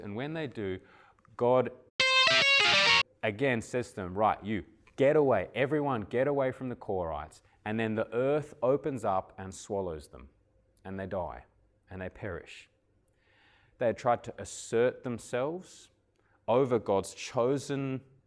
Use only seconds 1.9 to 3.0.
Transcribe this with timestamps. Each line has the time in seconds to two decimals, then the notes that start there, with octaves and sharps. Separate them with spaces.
2.01 C5
2.28 G4 E5
2.42 C#5
2.60 F4 G#4
2.73 G3 D5
2.86 A#4 C#5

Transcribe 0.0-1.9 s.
And when they do, God